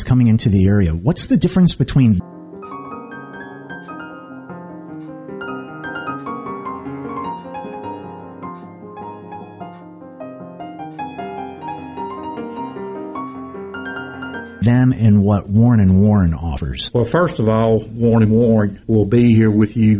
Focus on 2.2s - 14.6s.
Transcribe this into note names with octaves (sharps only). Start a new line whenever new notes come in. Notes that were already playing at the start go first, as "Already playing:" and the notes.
Already playing: C3 F3
D#4
G3
D#6
C#3 C#6
C#6
A#3 D#6
C#3 G6
G3 G6
G#6
C#3
F3 G6
D#4 D#6
F6
C4
C3
F3
D#4
D#3
C4
G3
F6
C3 D#6
D#3
C4 G6
F6
C#3 D#6
A#3 C#6
G3 C#6
F2 C6
C#3
A#3 C#6
C6
F3 A#5
C4
G#5
G#3
G#5
G2 A#5
F3
C4
F3 C6
G#2
G#3
G#5
G#2 A#5
F3
G#5
G#2
F3 F5
D#4
C4
C3 D#5
F3
D#4 F5
D#3 G5
F2 G#5
G3 F5
F2 G5
D#3 A#5
G#5
F2
G3 A#5
C6
D#4
A#5
A#3
C3 A#5
G3
D#4
C3 C#6
F2
G3
F2 F6
G6
C3 F6
F2
F6
A#3 G6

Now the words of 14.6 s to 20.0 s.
them and what Warren and Warren offers? Well, first of all, Warren and Warren will be here with you